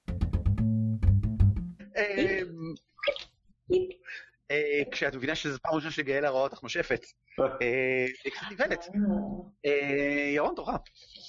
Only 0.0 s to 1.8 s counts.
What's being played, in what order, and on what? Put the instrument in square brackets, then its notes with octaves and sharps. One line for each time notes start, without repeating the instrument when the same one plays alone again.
[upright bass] F2
E2
F2
G2
A2
F2
G2
A2
G2
F3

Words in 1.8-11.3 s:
אה, אה, כשאת מבינה שזו פעם ראשונה שגאל הראה אותך נושפת. אה, היא קצת נבהלת. אה, ירון, תורך.